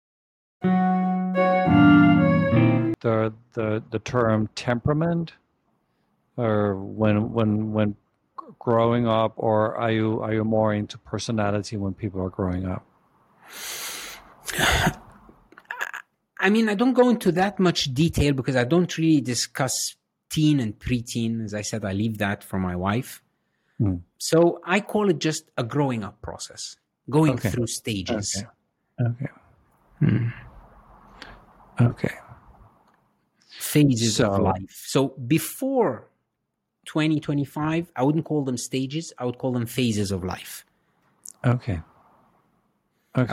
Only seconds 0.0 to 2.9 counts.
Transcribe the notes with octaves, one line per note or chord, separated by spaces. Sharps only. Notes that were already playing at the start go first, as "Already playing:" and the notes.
F#3 F#4
F#4 C#5
E2 G2 A#2 D4 F5
C#5
A#2 D#3 C4 E4